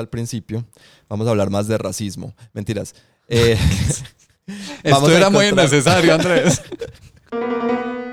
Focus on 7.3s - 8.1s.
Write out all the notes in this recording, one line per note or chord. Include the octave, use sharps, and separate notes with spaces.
A#3
B3
A#3
A#3
B3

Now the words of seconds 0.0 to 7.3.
al principio, vamos a hablar más de racismo. Mentiras. Eh, Esto era muy innecesario, Andrés.